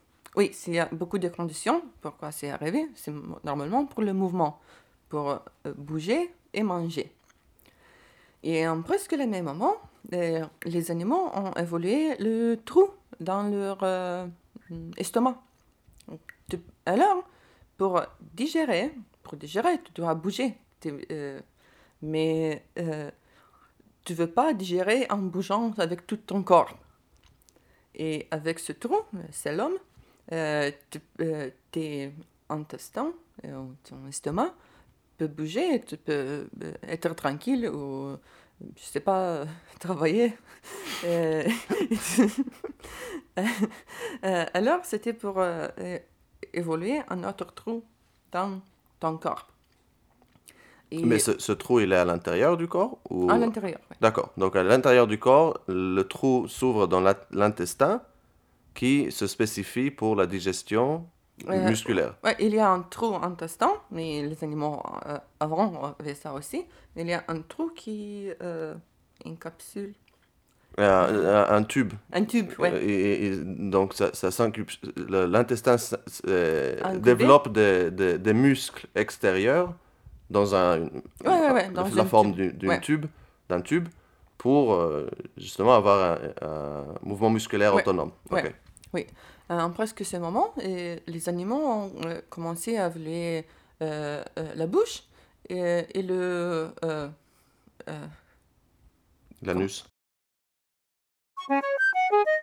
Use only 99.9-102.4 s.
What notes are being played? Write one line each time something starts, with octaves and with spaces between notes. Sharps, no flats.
C#6
C#4
C#5
G6
F#5
G#4
D#5